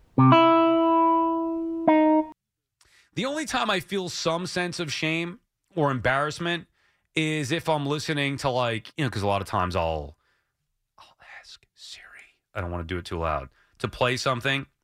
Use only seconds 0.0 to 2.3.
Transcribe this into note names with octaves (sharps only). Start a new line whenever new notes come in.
C3
E4
D#4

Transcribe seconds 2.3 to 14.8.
The only time I feel some sense of shame or embarrassment is if I'm listening to like, you know, because a lot of times I'll I'll ask Siri. I don't want to do it too loud to play something